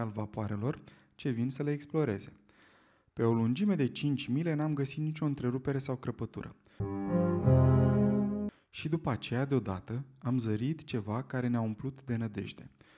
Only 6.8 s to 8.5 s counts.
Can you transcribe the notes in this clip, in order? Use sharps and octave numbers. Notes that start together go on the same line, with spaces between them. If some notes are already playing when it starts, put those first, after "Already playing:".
Already playing: G2
F3
F2 C3 G#3